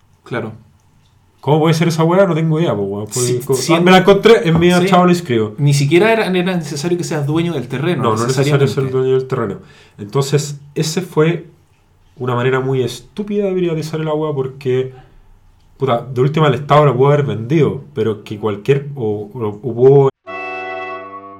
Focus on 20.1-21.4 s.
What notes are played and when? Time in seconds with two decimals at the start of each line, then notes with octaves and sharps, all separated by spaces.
20.27 G2 F#4 E5 C#6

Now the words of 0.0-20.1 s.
claro. ¿Cómo puede ser esa weá? No tengo idea, po, Sí, sí. ah, me la encontré en mi Sí. chavo lo inscribo. Ni siquiera era, era necesario que seas dueño del terreno. No, no es necesario ser dueño del terreno. Entonces, ese fue una manera muy estúpida de privatizar el agua porque, puta, de última el Estado lo pudo haber vendido, pero que cualquier, o, o hubo